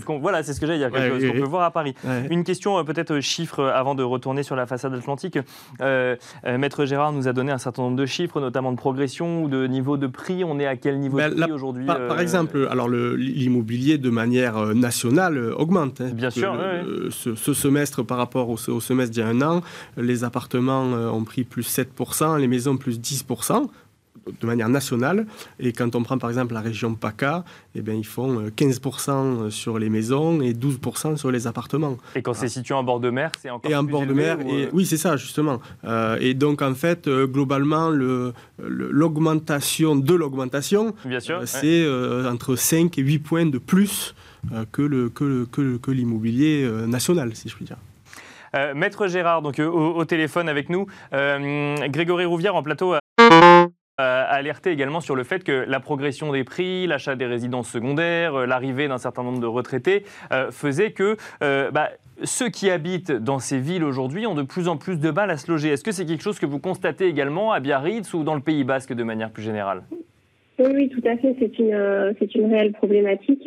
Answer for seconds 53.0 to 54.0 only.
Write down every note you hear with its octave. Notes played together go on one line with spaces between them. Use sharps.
A#3
E3
F3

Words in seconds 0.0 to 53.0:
Que voilà, c'est ce que j'allais dire, ouais, qu'on peut voir à Paris. Une question, euh, peut-être chiffre, avant de retourner sur la façade atlantique. Euh, Maître Gérard nous a donné un certain nombre de chiffres, notamment de progression ou de niveau de prix. On est à quel niveau ben, de prix aujourd'hui par, par, exemple, alors l'immobilier de manière euh, nationale euh, augmente. Hein, Bien sûr. Le, ce, ce, semestre par rapport au, au semestre d'il y a un an, les appartements euh, ont pris plus 7%, les maisons plus 10% de manière nationale. Et quand on prend par exemple la région PACA, eh bien, ils font 15% sur les maisons et 12% sur les appartements. Et quand c'est situé en bord de mer, c'est encore Et en bord de mer, ou... et, oui, c'est ça, justement. Euh, et donc, en fait, euh, globalement, l'augmentation de l'augmentation, euh, c'est ouais. entre 5 et 8 points de plus euh, que l'immobilier que le, que, l'immobilier national, si je puis dire. Euh, Maître Gérard, donc euh, au, téléphone avec nous, euh, Grégory Rouvière en plateau a,